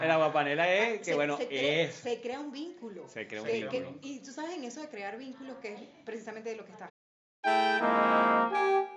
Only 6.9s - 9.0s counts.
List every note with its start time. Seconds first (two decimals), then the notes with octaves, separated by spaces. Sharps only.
7.45 A3 E4 G#4 G5
7.80 F3 G#3 A#3 C4 D#4 E4
8.52 G4 G#5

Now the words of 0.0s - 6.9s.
El agua panela es que, bueno, se crea, es... Se crea un vínculo. Se crea un vínculo. y tú sabes en eso de crear vínculos, que es precisamente de lo que estás